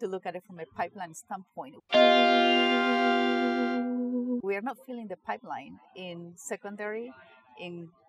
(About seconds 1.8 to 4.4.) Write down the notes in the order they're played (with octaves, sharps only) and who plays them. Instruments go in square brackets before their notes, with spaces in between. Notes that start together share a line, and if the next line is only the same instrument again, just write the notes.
[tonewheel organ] B3 [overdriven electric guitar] F4 [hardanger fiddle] G4 F5 [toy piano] D#5